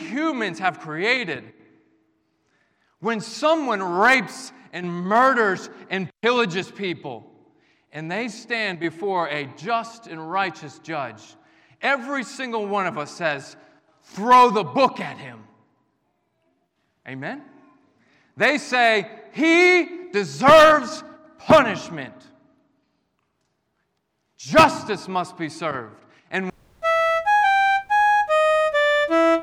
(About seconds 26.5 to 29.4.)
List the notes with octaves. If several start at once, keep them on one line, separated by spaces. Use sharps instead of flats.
E5
G#5
G5
G#5
D#5
D5
E4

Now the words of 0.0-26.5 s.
humans have created, when someone rapes and murders and pillages people, and they stand before a just and righteous judge, every single one of us says, throw the book at him. Amen? They say, he deserves punishment. Justice must be served. And